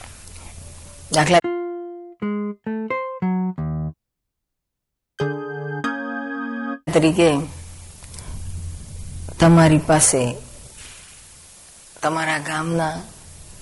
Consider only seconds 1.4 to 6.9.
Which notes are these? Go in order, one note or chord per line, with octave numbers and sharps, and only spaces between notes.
F4
G#3
A3
C5
F#3
D#2
D3 G#4 G6
A#3 C#4 D#6 G6 G#6